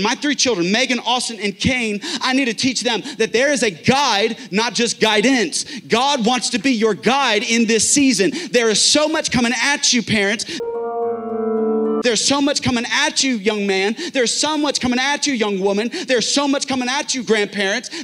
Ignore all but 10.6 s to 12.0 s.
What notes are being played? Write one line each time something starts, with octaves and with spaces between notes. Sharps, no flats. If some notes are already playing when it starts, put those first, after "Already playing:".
Already playing: A#4
A#3 C#5
A2 C#5
A2
D3 E5
F3 D5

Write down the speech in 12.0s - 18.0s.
There's so much coming at you, young man. There's so much coming at you, young woman. There's so much coming at you, grandparents,